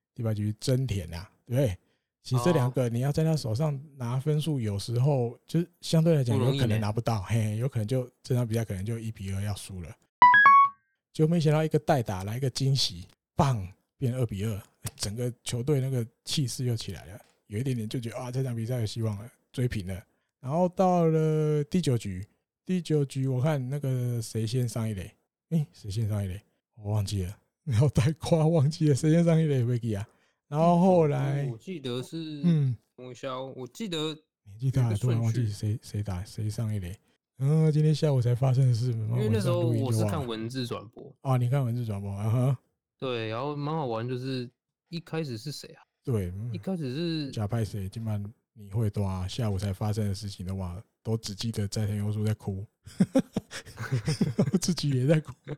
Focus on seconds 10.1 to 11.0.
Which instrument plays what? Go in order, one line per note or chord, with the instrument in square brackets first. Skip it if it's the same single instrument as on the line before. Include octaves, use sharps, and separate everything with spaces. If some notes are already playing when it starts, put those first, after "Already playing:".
[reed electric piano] B5
G#6
C#6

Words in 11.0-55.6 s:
就没想到一个代打来一个惊喜，棒变二比二，整个球队那个气势又起来了，有一点点就觉得啊，这场比赛有希望了，追平了。然后到了第九局，第九局我看那个谁先上一垒，诶，谁先上一垒？我忘记了，然后带夸忘记了谁先上一垒，维基啊。然后后来我记得是嗯，我想我记得年纪大了突然忘记谁谁打谁上一垒。嗯，今天下午才发生的事。因为那时候我是看文字转播啊，你看文字转播啊哈。对，然后蛮好玩，就是一开始是谁啊？对，一开始是假派谁？今晚你会多啊？下午才发生的事情的话，都只记得斋藤优树在哭，自己也在哭，